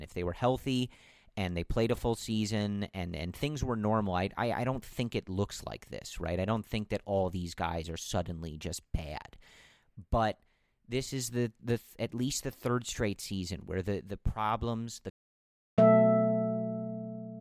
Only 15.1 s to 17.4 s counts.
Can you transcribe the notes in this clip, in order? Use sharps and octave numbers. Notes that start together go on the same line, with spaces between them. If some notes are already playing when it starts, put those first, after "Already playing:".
B2 F#3 A3 A4 E5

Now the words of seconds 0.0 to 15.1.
If they were healthy and they played a full season and, and things were normal, I, I, I don't think it looks like this, right? I don't think that all these guys are suddenly just bad. But this is the, the at least the third straight season where the, the problems, the